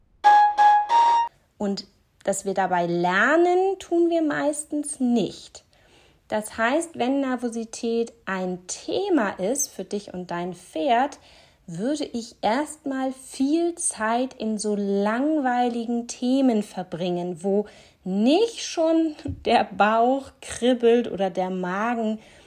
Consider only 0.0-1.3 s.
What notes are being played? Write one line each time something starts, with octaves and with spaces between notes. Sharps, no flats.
G#5
G#5
A#5